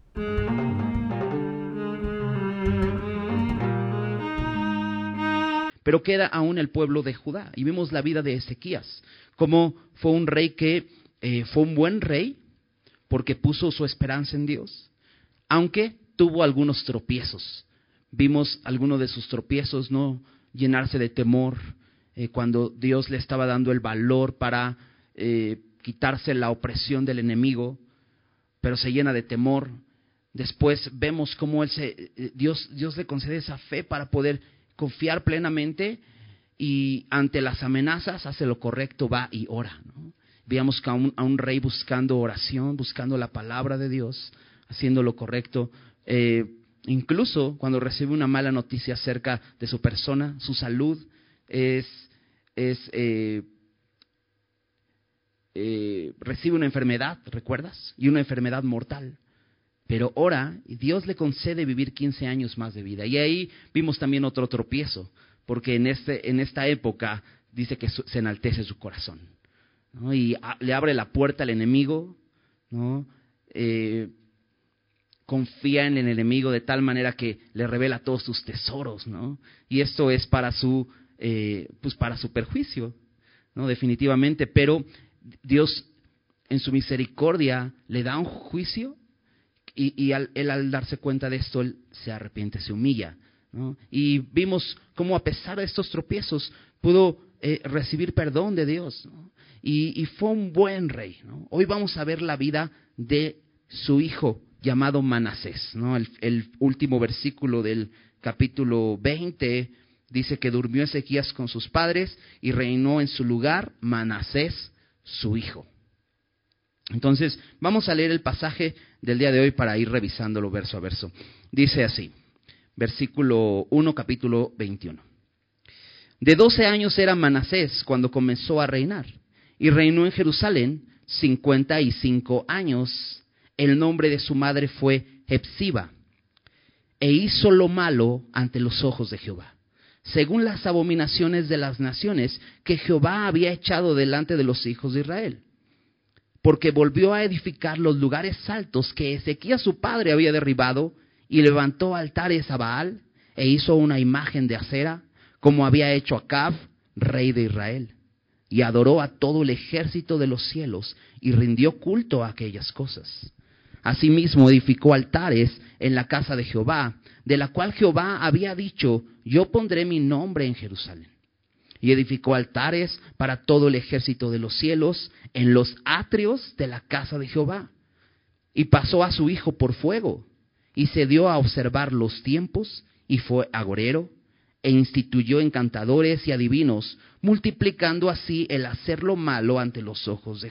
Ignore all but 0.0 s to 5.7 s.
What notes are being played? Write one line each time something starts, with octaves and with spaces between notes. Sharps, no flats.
F3 G#3
G2
G#2
A#2 A#3
C3
G2
G#2 A#3
G#2
A#2 G3
C3
D3
G#3
D#3 G#3
C3
A#2 G3
G2
G2
G2 G#3
F2
G2 A#3
G2
G2
A#2 G3
G#3
D#4
A#2
G#2
D#4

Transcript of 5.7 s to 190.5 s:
Pero queda aún el pueblo de Judá. Y vimos la vida de Ezequías, como fue un rey que eh, fue un buen rey porque puso su esperanza en Dios, aunque tuvo algunos tropiezos. Vimos algunos de sus tropiezos, ¿no? Llenarse de temor, eh, cuando Dios le estaba dando el valor para eh, quitarse la opresión del enemigo, pero se llena de temor. Después vemos cómo él se, eh, Dios, Dios le concede esa fe para poder confiar plenamente y ante las amenazas hace lo correcto, va y ora. ¿no? Veíamos a un, a un, rey buscando oración, buscando la palabra de Dios, haciendo lo correcto. incluso cuando recibe una mala noticia acerca de su persona, su salud, es, es eh, eh, recibe una enfermedad, ¿recuerdas? Y una enfermedad mortal. Pero ora y Dios le concede vivir 15 años más de vida. Y ahí vimos también otro tropiezo, porque en, este, en esta época dice que se enaltece su corazón. Y le abre la puerta al enemigo, ¿no? Eh, confía en el enemigo de tal manera que le revela todos sus tesoros, ¿no? Y esto es para su eh, pues para su perjuicio, ¿no? Definitivamente, pero Dios en su misericordia le da un juicio y, él al darse cuenta de esto, él se arrepiente, se humilla. ¿no? Y vimos cómo a pesar de estos tropiezos pudo eh, recibir perdón de Dios. Y, fue un buen rey. ¿no? Hoy vamos a ver la vida de su hijo llamado Manasés. ¿no? El, el último versículo del capítulo 20 dice que durmió Ezequías con sus padres y reinó en su lugar Manasés, su hijo. Entonces, vamos a leer el pasaje del día de hoy para ir revisándolo verso a verso. Dice así, versículo 1, capítulo 21. De doce años era Manasés cuando comenzó a reinar, y reinó en Jerusalén cincuenta y cinco años. El nombre de su madre fue Hepsiba, e hizo lo malo ante los ojos de Jehová según las abominaciones de las naciones que Jehová había echado delante de los hijos de Israel. Porque volvió a edificar los lugares altos que Ezequías su padre había derribado, y levantó altares a Baal, e hizo una imagen de acera, como había hecho Acab, rey de Israel. Y adoró a todo el ejército de los cielos, y rindió culto a aquellas cosas. Asimismo edificó altares en la casa de Jehová, de la cual Jehová había dicho, yo pondré mi nombre en Jerusalén. Y edificó altares para todo el ejército de los cielos en los atrios de la casa de Jehová. Y pasó a su hijo por fuego, y se dio a observar los tiempos, y fue agorero, e instituyó encantadores y adivinos, multiplicando así el hacer lo malo ante los ojos de